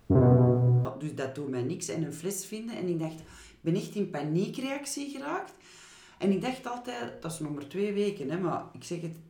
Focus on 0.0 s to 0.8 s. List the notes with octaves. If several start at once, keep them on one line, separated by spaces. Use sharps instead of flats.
F#2
C3
B2